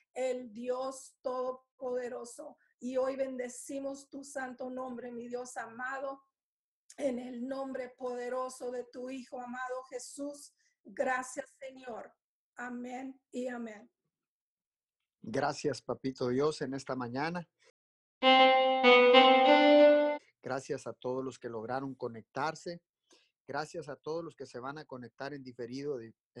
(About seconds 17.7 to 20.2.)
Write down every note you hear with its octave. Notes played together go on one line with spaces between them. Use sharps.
C4
B3
C4
D4